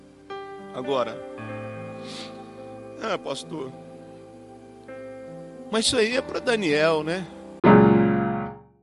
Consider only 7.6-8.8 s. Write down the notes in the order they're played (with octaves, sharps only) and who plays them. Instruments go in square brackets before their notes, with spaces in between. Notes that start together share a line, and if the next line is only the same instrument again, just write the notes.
[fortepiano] C#2 A#2 C#3 F#3 F4